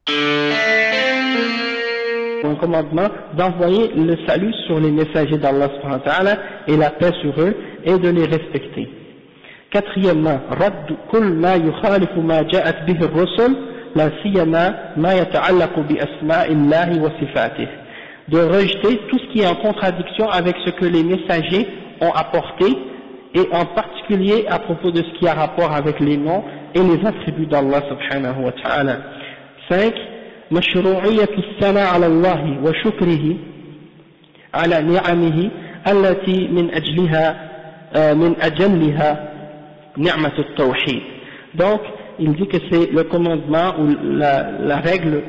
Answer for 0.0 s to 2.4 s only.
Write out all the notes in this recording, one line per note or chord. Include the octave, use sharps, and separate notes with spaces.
D3
A3
C4
A#3